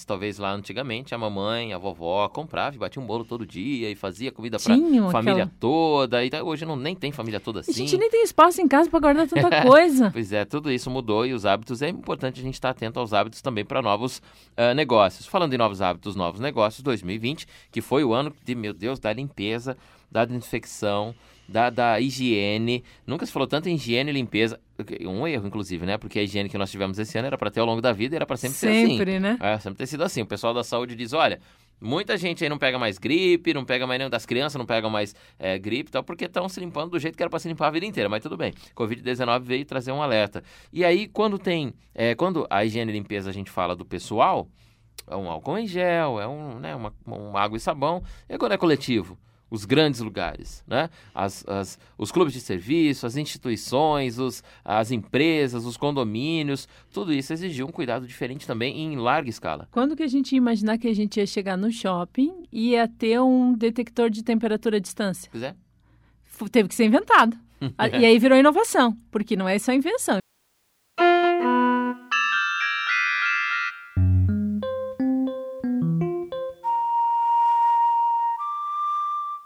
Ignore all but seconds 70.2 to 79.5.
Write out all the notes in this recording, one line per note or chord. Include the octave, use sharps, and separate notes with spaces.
F4
B3
D6 E6 G#6 A6 E7 F7
F6 G6
G#6 A#6 D7
F6 F#6 B6 C7 D#7
F6 A6 E7
F6 A#6
F#2
G#3
C5
C4
C5
B3
E3
F4
C5
A#5
D6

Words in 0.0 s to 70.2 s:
Talvez lá antigamente a mamãe, a vovó comprava e batia um bolo todo dia e fazia comida Tinham família aquela- toda. E tá- hoje não nem tem família toda A assim. gente nem tem espaço em casa para guardar tanta coisa. Pois é, tudo isso mudou e os hábitos, é importante a gente estar atento aos hábitos também para novos ah, negócios. Falando em novos hábitos, novos negócios, 2020, que foi o ano de, meu Deus, da limpeza, da desinfecção, da, da higiene. Nunca se falou tanto em higiene e limpeza. Um erro, inclusive, né? Porque a higiene que nós tivemos esse ano era para ter ao longo da vida e era para sempre, ser assim. Sempre, né? É, sempre ter sido assim. O pessoal da saúde diz, olha... Muita gente aí não pega mais gripe, não pega mais nenhum das crianças, não pegam mais é, gripe e tal, porque estão se limpando do jeito que era para se limpar a vida inteira, mas tudo bem. Covid-19 veio trazer um alerta. E aí, quando tem. é, quando a higiene e limpeza a gente fala do pessoal, é um álcool em gel, é um, né, uma, uma água e sabão. E quando é coletivo? Os grandes lugares, né? As, as- os clubes de serviço, as instituições, os, as empresas, os condomínios, tudo isso exigiu um cuidado diferente também em larga escala. Quando que a gente ia imaginar que a gente ia chegar no shopping e ia ter um detector de temperatura à distância? Pois é. Teve que ser inventado. E aí virou inovação, porque não é só invenção.